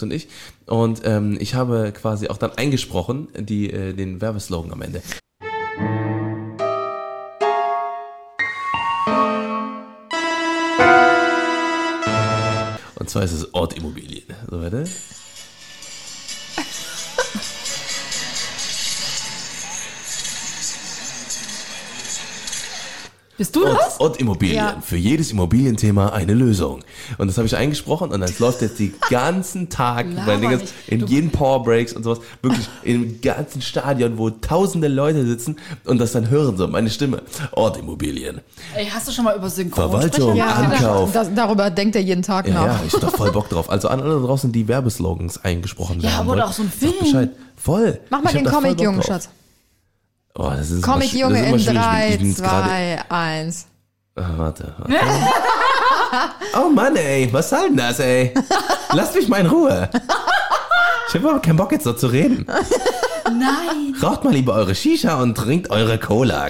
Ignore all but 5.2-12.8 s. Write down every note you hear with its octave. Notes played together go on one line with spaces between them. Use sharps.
A4
A2 D#3
G4 D#5 E5
G#4 F5 A#5 C#6
C#6 A#6 C7
A#5
A3 C4 D#5
E4 B5
B3 F4 F#5
A2 E5